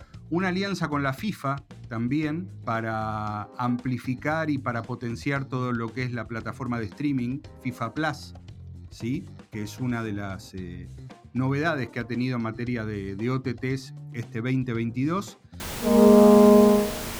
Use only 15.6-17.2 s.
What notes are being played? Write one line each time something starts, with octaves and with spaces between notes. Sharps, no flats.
G#3 A#3